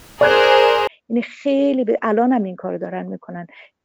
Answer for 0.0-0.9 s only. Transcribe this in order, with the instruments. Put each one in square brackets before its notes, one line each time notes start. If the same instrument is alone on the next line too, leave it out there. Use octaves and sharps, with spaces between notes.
[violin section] G#4 A#4 C5 [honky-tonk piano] D5 F#6 G#6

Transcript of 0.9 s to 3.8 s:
یعنی خیلی به الان هم این کار دارن می‌کنن.